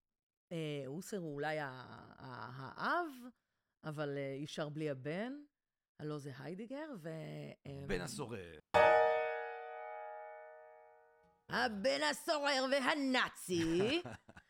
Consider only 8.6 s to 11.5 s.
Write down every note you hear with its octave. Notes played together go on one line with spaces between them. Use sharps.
A#4 D5 D#5 F#5 G#5 A5